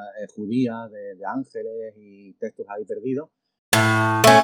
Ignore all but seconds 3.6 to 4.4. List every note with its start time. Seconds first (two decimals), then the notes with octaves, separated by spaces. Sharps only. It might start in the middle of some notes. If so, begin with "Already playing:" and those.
3.73 A2
4.24 A3 C#4